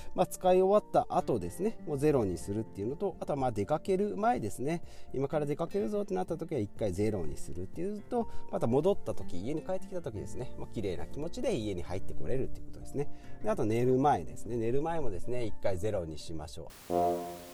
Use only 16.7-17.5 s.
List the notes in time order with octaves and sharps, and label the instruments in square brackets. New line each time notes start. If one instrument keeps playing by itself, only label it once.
[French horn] F2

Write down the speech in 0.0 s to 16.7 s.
まあ、使い終わった後ですねもうゼロにするっていうのとあとはまあ出かける前ですね。今から出かけるぞってなった時は1回ゼロにするっていうとまた戻った時家に帰ってきた時ですね、まあ、綺麗な気持ちで家に入ってこれるっていうことですね。であと寝る前ですね。寝る前もですね1回ゼロにしましょう。